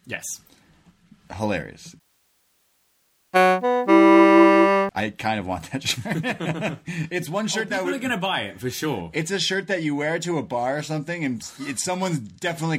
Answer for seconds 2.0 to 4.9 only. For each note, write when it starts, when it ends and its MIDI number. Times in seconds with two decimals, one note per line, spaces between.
3.34 3.54 54
3.63 3.81 59
3.88 4.85 55
3.88 4.63 64